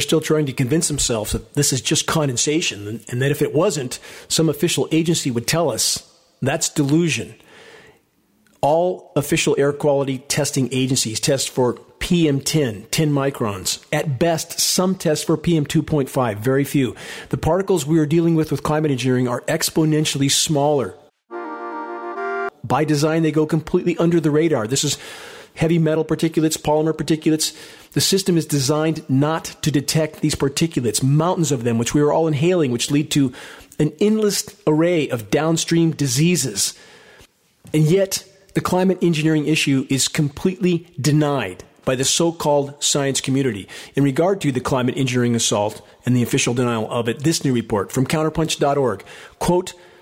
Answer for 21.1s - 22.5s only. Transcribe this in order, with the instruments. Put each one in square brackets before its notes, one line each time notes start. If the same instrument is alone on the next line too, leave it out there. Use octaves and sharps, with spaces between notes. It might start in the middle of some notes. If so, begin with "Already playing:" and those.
[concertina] A#3 D4 G4 A#4 [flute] F4
[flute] D#4
F4
D#4
F4
F4
[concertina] A#3 F4 A#4 F5 [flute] G4